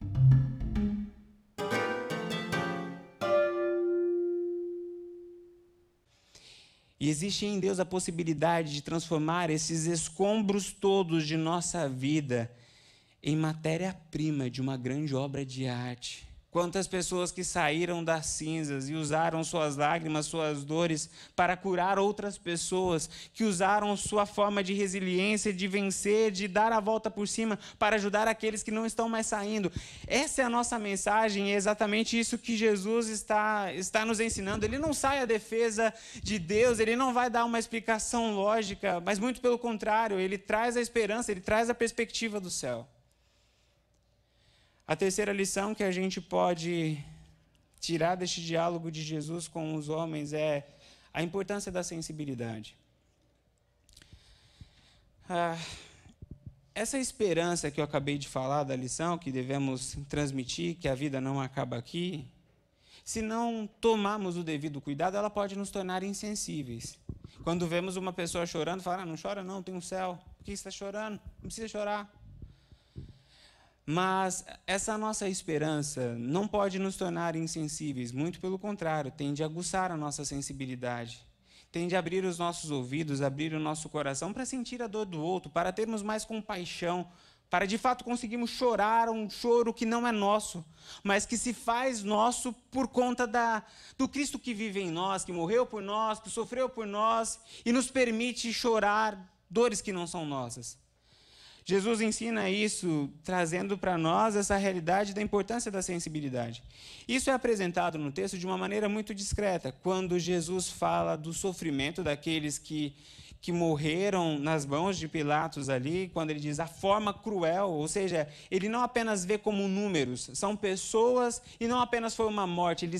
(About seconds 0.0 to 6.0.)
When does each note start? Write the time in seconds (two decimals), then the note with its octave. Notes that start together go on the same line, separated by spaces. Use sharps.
0.01 G2
0.15 C3
0.31 C4
0.60 A1
0.75 G#3
1.58 G3 G#4
1.71 B3 C4 D#4 F4 G4 A#4
2.10 F3 A3 A#5
2.30 F3 E5 A5
2.52 C#3 F3 F#3 G4 A5
3.21 F4 G4 D5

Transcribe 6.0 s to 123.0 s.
E existe em Deus a possibilidade de transformar esses escombros todos de nossa vida em matéria-prima de uma grande obra de arte. Quantas pessoas que saíram das cinzas e usaram suas lágrimas, suas dores para curar outras pessoas, que usaram sua forma de resiliência, de vencer, de dar a volta por cima para ajudar aqueles que não estão mais saindo. Essa é a nossa mensagem, é exatamente isso que Jesus está, está nos ensinando. Ele não sai à defesa de Deus, ele não vai dar uma explicação lógica, mas muito pelo contrário, ele traz a esperança, ele traz a perspectiva do céu. A terceira lição que a gente pode tirar deste diálogo de Jesus com os homens é a importância da sensibilidade. Ah, essa esperança que eu acabei de falar da lição, que devemos transmitir, que a vida não acaba aqui, se não tomarmos o devido cuidado, ela pode nos tornar insensíveis. Quando vemos uma pessoa chorando, fala: ah, não chora não, tem um céu. Por que você está chorando? Não precisa chorar. Mas essa nossa esperança não pode nos tornar insensíveis, muito pelo contrário, tende a aguçar a nossa sensibilidade, tende a abrir os nossos ouvidos, abrir o nosso coração para sentir a dor do outro, para termos mais compaixão, para de fato conseguirmos chorar um choro que não é nosso, mas que se faz nosso por conta da, do Cristo que vive em nós, que morreu por nós, que sofreu por nós e nos permite chorar dores que não são nossas. Jesus ensina isso, trazendo para nós essa realidade da importância da sensibilidade. Isso é apresentado no texto de uma maneira muito discreta, quando Jesus fala do sofrimento daqueles que, que morreram nas mãos de Pilatos ali, quando ele diz a forma cruel, ou seja, ele não apenas vê como números, são pessoas e não apenas foi uma morte, ele